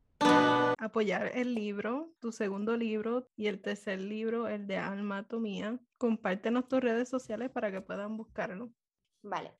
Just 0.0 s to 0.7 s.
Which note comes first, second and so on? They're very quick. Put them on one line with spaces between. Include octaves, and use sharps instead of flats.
D4 B3 B2